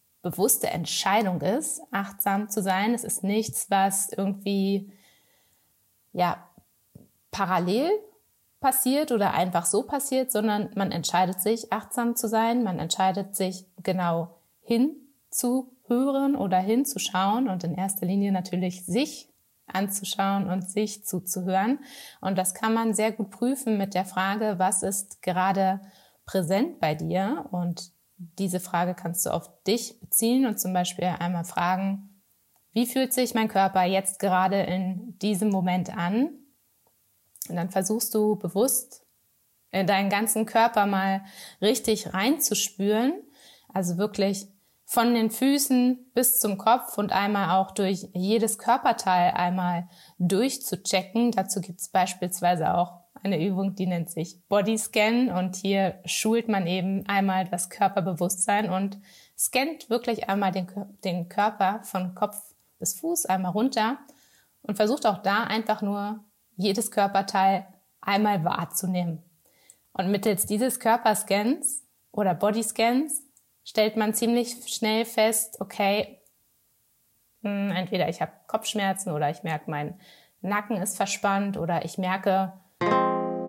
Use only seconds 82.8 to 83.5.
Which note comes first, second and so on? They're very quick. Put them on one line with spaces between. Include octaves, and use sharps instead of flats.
F3 G#3 C4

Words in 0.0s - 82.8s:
bewusste Entscheidung ist, achtsam zu sein. Es ist nichts, was irgendwie, ja, parallel passiert oder einfach so passiert, sondern man entscheidet sich, achtsam zu sein. Man entscheidet sich genau hinzuhören oder hinzuschauen und in erster Linie natürlich sich anzuschauen und sich zuzuhören. Und das kann man sehr gut prüfen mit der Frage, was ist gerade präsent bei dir? Und diese Frage kannst du auf dich beziehen und zum Beispiel einmal fragen, wie fühlt sich mein Körper jetzt gerade in diesem Moment an? Und dann versuchst du bewusst in deinen ganzen Körper mal richtig reinzuspüren. Also wirklich von den Füßen bis zum Kopf und einmal auch durch jedes Körperteil einmal durchzuchecken. Dazu gibt es beispielsweise auch eine Übung, die nennt sich Bodyscan und hier schult man eben einmal das Körperbewusstsein und scannt wirklich einmal den, den Körper von Kopf bis Fuß einmal runter und versucht auch da einfach nur jedes Körperteil einmal wahrzunehmen. Und mittels dieses Körperscans oder Bodyscans stellt man ziemlich schnell fest, okay, hm, entweder ich habe Kopfschmerzen oder ich merke, mein Nacken ist verspannt oder ich merke,